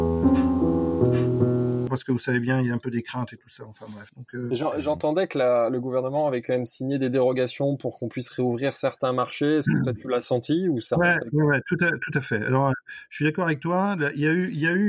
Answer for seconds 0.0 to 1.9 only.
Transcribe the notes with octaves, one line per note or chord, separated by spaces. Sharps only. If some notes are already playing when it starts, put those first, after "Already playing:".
Already playing: E2
F#2 C4
E3
B2
B2